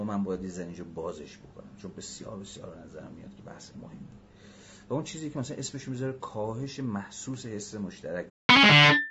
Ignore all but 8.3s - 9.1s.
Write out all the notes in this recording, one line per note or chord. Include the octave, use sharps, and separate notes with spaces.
B3
C#4
G#3
D3